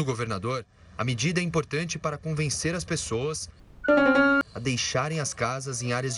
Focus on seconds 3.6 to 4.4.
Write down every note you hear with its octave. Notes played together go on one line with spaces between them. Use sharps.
F#6
D4 F6
C#4
C4
C#4